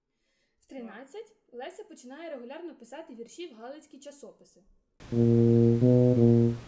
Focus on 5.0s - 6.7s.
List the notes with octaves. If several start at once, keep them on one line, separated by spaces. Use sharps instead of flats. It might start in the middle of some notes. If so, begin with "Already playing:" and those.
A#2
B2
A#2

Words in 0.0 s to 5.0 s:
В 13 Леся починає регулярно писати вірші в галицькі часописи.